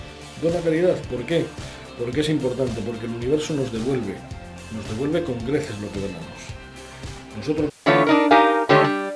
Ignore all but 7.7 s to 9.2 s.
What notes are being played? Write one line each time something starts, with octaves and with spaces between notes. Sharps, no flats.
D3 E3 A3 B3 F4 C#5
D4 D#4 A#4
D#4 G4 A#4 F5 G#5
D3 D#3 G#3 A3 G4 C#5
G3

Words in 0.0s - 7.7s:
Dona caridad, ¿por qué? Porque es importante, porque el universo nos devuelve, nos devuelve con creces lo que donamos. Nosotros